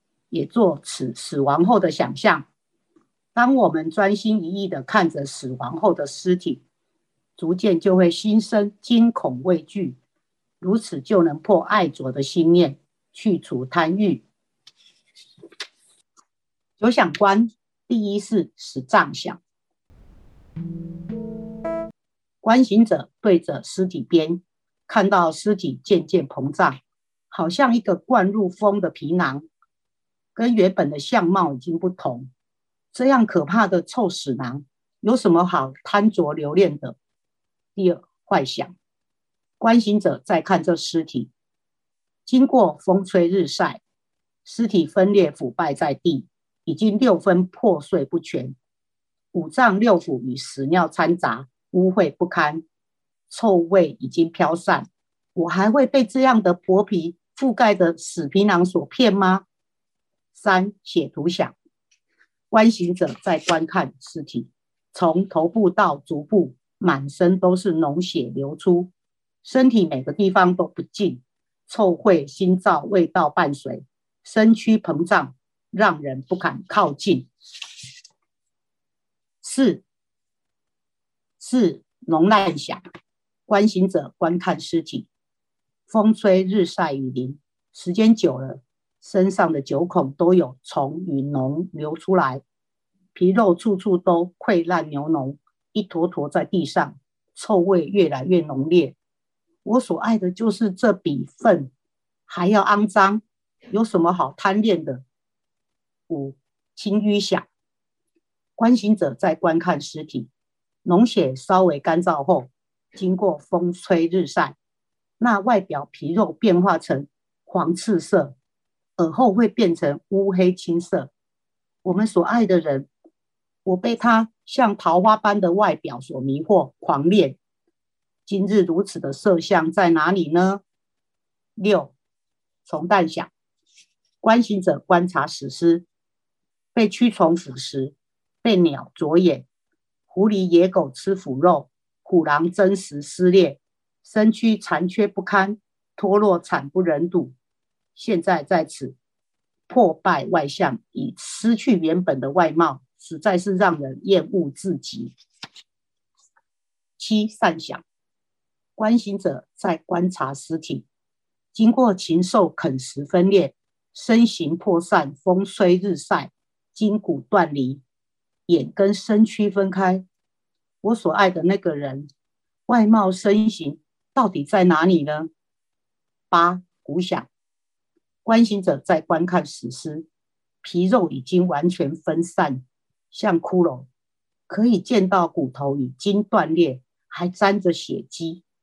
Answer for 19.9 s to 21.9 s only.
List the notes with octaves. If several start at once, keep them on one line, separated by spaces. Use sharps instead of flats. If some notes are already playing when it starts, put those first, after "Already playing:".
E3 F#3
A3 A#4
E4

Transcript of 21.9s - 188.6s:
观行者对着尸体边，看到尸体渐渐膨胀，好像一个灌入风的皮囊，跟原本的相貌已经不同。这样可怕的臭死囊，有什么好贪着留恋的？第二，坏想。观行者再看这尸体。经过风吹日晒，尸体分裂腐败在地，已经六分破碎不全，五脏六腑与屎尿掺杂，污秽不堪，臭味已经飘散。我还会被这样的薄皮覆盖的死皮囊所骗吗？三、血涂想，观行者在观看尸体，从头部到足部，满身都是脓血流出，身体每个地方都不净。臭秽腥臊味道伴随，身躯膨胀，让人不敢靠近。四是脓烂想，观行者观看尸体，风吹日晒雨淋，时间久了，身上的九孔都有虫与脓流出来，皮肉处处都溃烂流脓，一坨坨在地上，臭味越来越浓烈。我所爱的就是这比粪还要肮脏，有什么好贪恋的？五轻瘀想，观行者在观看尸体，脓血稍微干燥后，经过风吹日晒，那外表皮肉变化成黄赤色，而后会变成乌黑青色。我们所爱的人，我被他像桃花般的外表所迷惑，狂恋。今日如此的色相在哪里呢？六，虫弹想，观行者观察死尸，被蛆虫腐蚀，被鸟啄眼，狐狸野狗吃腐肉，虎狼争食撕裂，身躯残缺不堪，脱落惨不忍睹。现在在此。破败外相，已失去原本的外貌，实在是让人厌恶至极。七，善想。观行者在观察尸体，经过禽兽啃食分裂，身形破散，风吹日晒，筋骨断离，眼跟身躯分开。我所爱的那个人，外貌身形到底在哪里呢？八骨响，观行者在观看死尸，皮肉已经完全分散，像骷髅，可以见到骨头已经断裂，还沾着血迹。